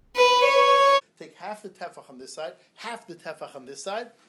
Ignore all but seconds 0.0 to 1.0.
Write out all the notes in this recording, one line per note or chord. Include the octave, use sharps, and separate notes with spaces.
B4
C#5